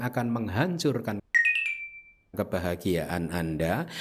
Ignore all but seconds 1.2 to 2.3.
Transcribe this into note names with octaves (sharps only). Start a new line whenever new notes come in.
A#6
D#7
E7
D7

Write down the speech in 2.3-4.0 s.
kebahagiaan Anda,